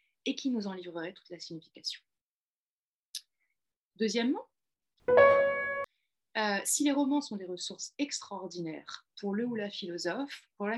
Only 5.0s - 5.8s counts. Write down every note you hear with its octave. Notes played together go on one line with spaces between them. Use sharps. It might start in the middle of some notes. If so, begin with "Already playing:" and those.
B4
C#5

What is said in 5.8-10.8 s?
euh, si les romans sont des ressources extraordinaires pour le ou la philosophe, pour la